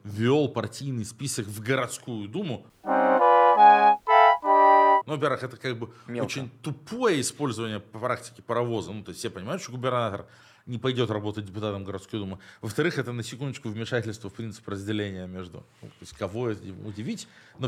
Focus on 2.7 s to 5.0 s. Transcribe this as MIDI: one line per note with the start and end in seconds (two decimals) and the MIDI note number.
2.86 3.15 55
2.86 3.15 60
2.86 3.15 61
2.86 3.15 63
2.86 3.15 72
2.86 3.15 78
3.18 3.51 65
3.18 3.51 71
3.18 3.51 74
3.18 3.51 80
3.18 3.51 83
3.57 3.89 56
3.57 3.89 61
3.57 3.89 78
3.57 3.89 80
4.08 4.30 69
4.08 4.30 76
4.08 4.30 77
4.08 4.30 79
4.08 4.30 80
4.08 4.30 83
4.45 4.95 62
4.45 4.95 67
4.45 4.95 75
4.45 4.95 79
4.45 4.95 83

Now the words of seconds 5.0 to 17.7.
Ну, во-первых, это как бы Мелко. очень тупое использование по практике паровоза. Ну, то есть все понимают, что губернатор не пойдет работать депутатом городской думы. Во-вторых, это на секундочку вмешательство в принцип разделения между, ну, то есть кого удивить, но